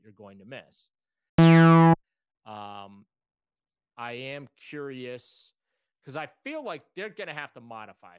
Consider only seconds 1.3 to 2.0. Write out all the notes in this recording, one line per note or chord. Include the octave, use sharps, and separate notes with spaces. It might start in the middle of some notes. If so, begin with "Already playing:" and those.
E3